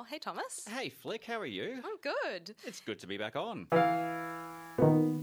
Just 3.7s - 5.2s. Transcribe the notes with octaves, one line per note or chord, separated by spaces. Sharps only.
E3 F5
A#2 D#3 B3